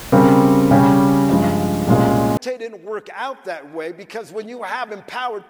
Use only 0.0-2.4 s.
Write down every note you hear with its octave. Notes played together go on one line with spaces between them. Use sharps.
C#3 G3 C4 G4 A#4
C#3 G3 C#4 G4
G2 F3 G#3
C2 A#2 G#3 C#4 F4